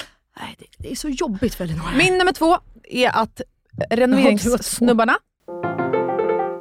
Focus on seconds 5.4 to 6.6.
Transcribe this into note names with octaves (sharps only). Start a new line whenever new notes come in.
F3
A1 F4
C3 F4
F3 A4
F3 G4
A4
F3
A4
G4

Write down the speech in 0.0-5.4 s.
Nej, det, det är så jobbigt för Elinor. Min nummer två är att renoveringssnubbarna